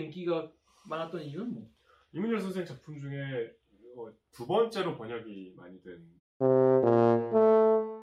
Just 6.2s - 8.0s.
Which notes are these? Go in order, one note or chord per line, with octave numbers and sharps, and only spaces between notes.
C3
A#2
A3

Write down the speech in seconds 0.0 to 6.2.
인기가 많았던 이유는 뭐? 이문열 선생 작품 중에 어, 두 번째로 번역이 많이 된